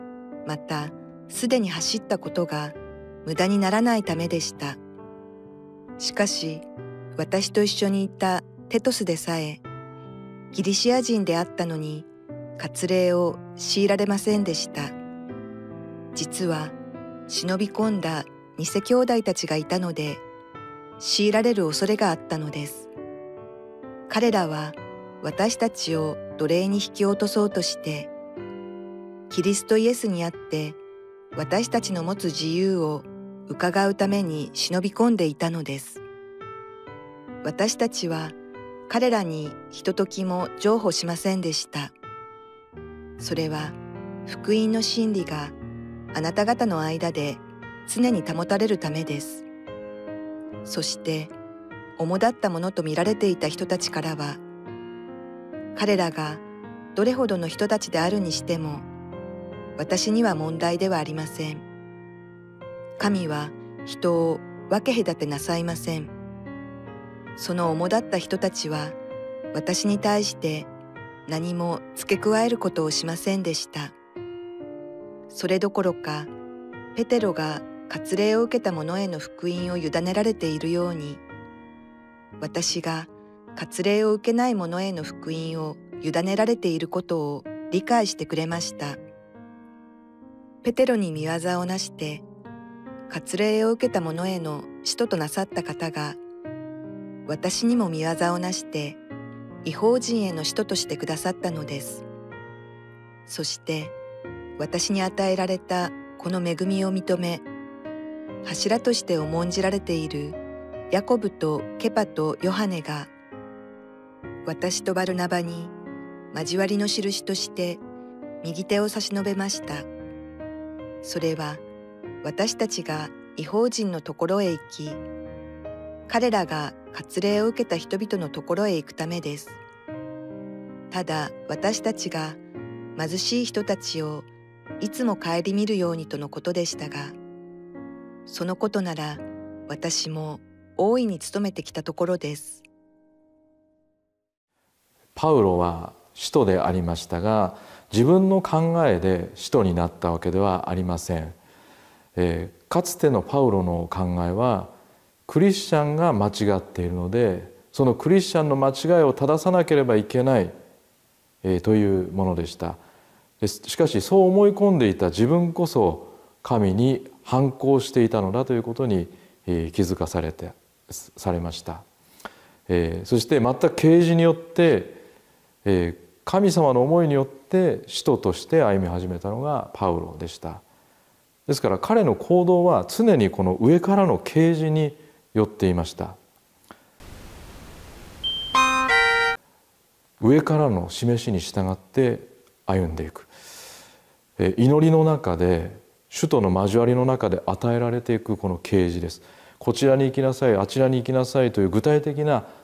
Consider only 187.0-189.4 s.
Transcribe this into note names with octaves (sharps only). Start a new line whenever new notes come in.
G7
C4 C6 D#6
A#4 G5 B6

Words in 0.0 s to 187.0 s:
またすでに走ったことが無駄にならないためでした。しかし私と一緒にいたテトスでさえギリシア人であったのに割礼を強いられませんでした。実は忍び込んだ偽兄弟たちがいたので強いられる恐れがあったのです。彼らは私たちを奴隷に引き落とそうとして、キリストイエスにあって私たちの持つ自由を伺うために忍び込んでいたのです。私たちは彼らにひとときも譲歩しませんでした。それは福音の真理があなた方の間で常に保たれるためです。そして主だったものと見られていた人たちからは彼らがどれほどの人たちであるにしても私には問題ではありません。神は人を分け隔てなさいません。その主だった人たちは私に対して何も付け加えることをしませんでした。それどころかペテロが割礼を受けた者への福音を委ねられているように私が割礼を受けない者への福音を委ねられていることを理解してくれました。ペテロに見業をなして割礼を受けた者への使徒となさった方が私にも見業をなして違法人への使徒としてくださったのです。そして私に与えられたこの恵みを認め柱として重んじられているヤコブとケパとヨハネが私とバルナバに交わりの印として右手を差し伸べました。それは私たちが違法人のところへ行き彼らが割礼を受けた人々のところへ行くためですただ私たちが貧しい人たちをいつも顧みるようにとのことでしたがそのことなら私も大いに努めてきたところです。パウロは使徒でありましたが自分の考えで使徒になったわけではありません、えー、かつてのパウロの考えはクリスチャンが間違っているのでそのクリスチャンの間違いを正さなければいけない、えー、というものでした。しかしそう思い込んでいた自分こそ神に反抗していたのだということに気づかされてされました、えー、そして全く啓示によって、えー、神様の思いによって使徒として歩み始めたのがパウロでした。ですから彼の行動は常にこの上からの啓示によっていました。